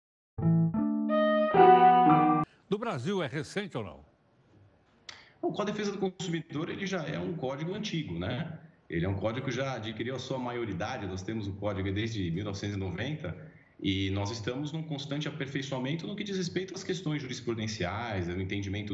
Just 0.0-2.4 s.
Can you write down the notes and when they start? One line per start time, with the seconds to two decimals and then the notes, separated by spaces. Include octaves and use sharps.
0.38 A2 E3
0.74 A3 A#3 D4
1.10 D#5
1.54 F3 B3 F#4 G4
2.06 D#3 D6